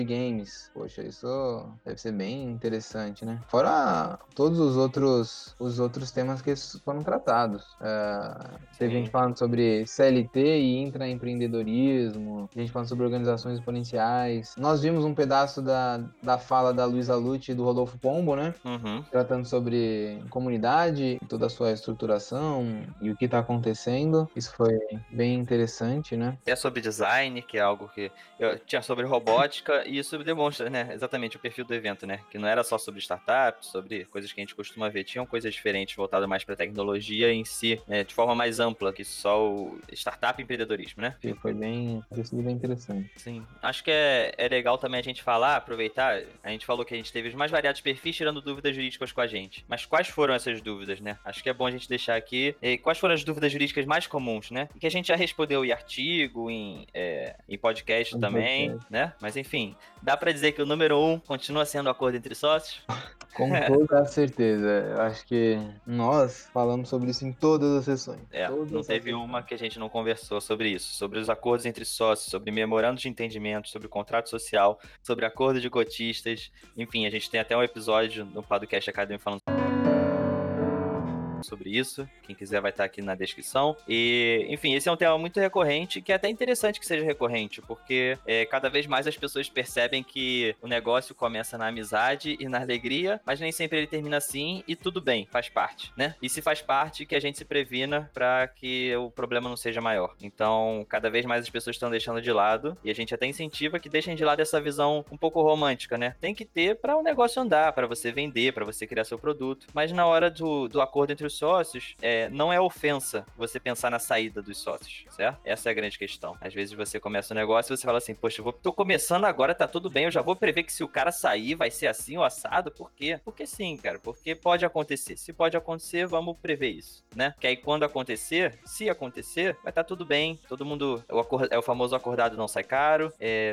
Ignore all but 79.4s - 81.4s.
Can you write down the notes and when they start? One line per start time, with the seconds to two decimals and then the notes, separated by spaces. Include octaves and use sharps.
79.47 G1 C#4
79.58 B3
79.67 C#4
79.85 F#2 D3 D4
80.21 G1
80.57 F#2 D3
80.94 E1